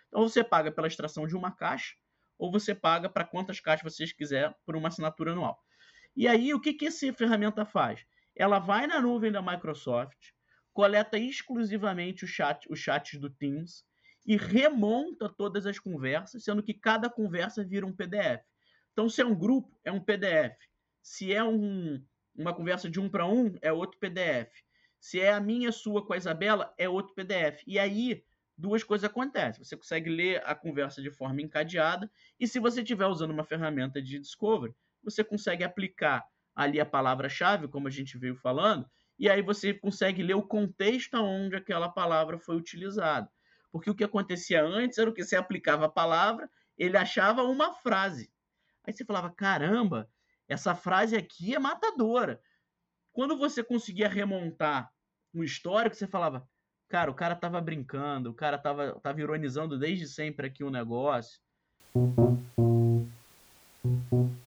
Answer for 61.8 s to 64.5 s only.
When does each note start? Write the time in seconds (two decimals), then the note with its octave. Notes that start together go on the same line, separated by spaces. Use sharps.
61.95 B2
62.18 A#2
62.22 B2
62.58 A#2
63.85 B2
64.12 B2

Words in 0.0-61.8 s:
Então você paga pela extração de uma caixa, ou você paga para quantas caixas você quiser por uma assinatura anual. E aí, o que, que essa ferramenta faz? Ela vai na nuvem da Microsoft, coleta exclusivamente o chat, os chats do Teams e remonta todas as conversas, sendo que cada conversa vira um PDF. Então, se é um grupo, é um PDF. Se é um, uma conversa de um para um, é outro PDF. Se é a minha sua com a Isabela, é outro PDF. E aí, duas coisas acontecem. Você consegue ler a conversa de forma encadeada, e se você estiver usando uma ferramenta de Discovery, você consegue aplicar ali a palavra-chave, como a gente veio falando, e aí você consegue ler o contexto onde aquela palavra foi utilizada. Porque o que acontecia antes era o que você aplicava a palavra, ele achava uma frase. Aí você falava: caramba, essa frase aqui é matadora. Quando você conseguia remontar o histórico, você falava: cara, o cara tava brincando, o cara tava, tava ironizando desde sempre aqui o negócio,